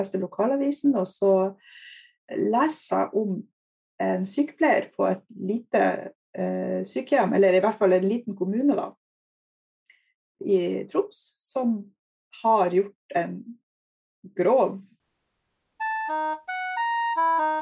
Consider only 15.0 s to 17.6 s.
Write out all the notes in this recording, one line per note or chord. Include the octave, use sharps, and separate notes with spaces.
A5
D#4
F#5
A#5
E4
D#4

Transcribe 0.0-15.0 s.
leste lokalavisen. Og så leser jeg om en sykepleier på et lite eh, sykehjem, eller i hvert fall en liten kommune da, i Troms, som har gjort en grov